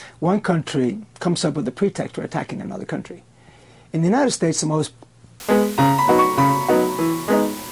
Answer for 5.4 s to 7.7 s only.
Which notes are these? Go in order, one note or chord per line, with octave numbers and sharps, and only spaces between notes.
G#3 B3
C#3 A#5
B5
F#3 B3 D#4 F#4
C#6
C#3 B5
F#3 B3 D#4 F#4
E3
G#3 B3 D#4